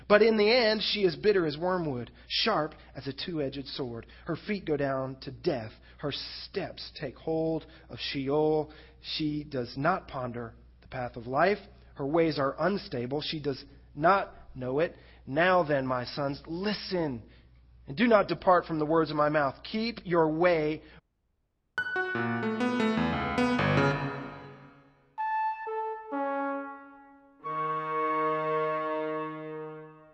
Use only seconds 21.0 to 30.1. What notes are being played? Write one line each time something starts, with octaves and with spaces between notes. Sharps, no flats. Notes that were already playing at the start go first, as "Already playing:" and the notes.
F#6
F#4
A#2
A3
B3
A3
E2
C#2
B3
G1
C#3
A5
A4
C#4
D#3 C#6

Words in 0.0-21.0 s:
But in the end, she is bitter as wormwood, sharp as a two edged sword. Her feet go down to death. Her steps take hold of Sheol. She does not ponder the path of life. Her ways are unstable. She does not know it. Now then, my sons, listen and do not depart from the words of my mouth. Keep your way